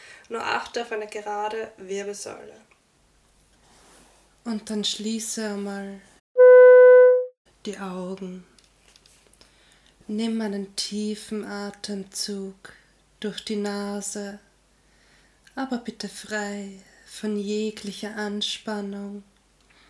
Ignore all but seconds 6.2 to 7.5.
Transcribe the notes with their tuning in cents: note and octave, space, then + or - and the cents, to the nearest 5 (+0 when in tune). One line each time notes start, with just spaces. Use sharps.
B4 +25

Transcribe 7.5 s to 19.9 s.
die Augen. Nimm einen tiefen Atemzug durch die Nase, aber bitte frei von jeglicher Anspannung